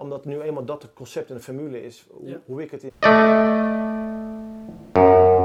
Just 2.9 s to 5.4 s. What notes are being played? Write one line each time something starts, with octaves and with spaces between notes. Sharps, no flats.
A3 D5 D#5
F#2